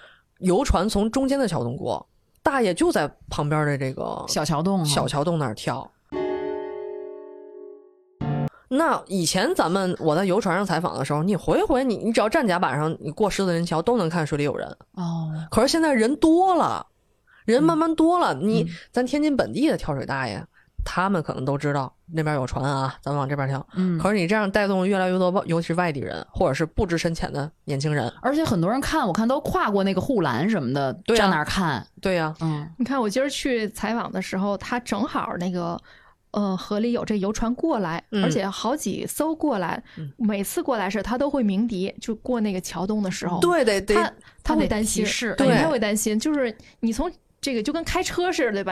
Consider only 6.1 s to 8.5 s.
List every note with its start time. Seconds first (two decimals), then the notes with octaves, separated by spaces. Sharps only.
6.12 D4 F#4 G#4 D#5
8.21 D3 F3 G3 A#3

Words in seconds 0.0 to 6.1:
游船从中间的桥洞过，大爷就在旁边的这个小桥洞啊小桥洞那儿跳。